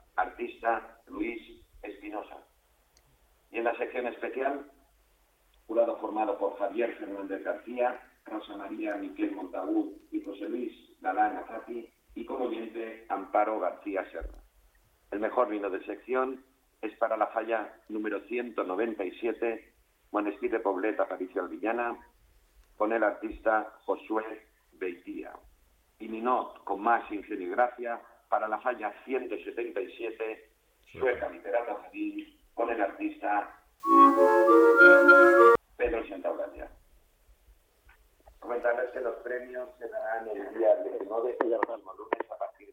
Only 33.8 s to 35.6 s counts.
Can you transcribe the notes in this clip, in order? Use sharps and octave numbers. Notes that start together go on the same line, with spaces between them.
C#4 E4 G4 C#6
F4 A4 C#5
E4 G4 A#4 D6
D4 F4 C#5 F6
F4 C#5 F6
E6
F4 A#4 D6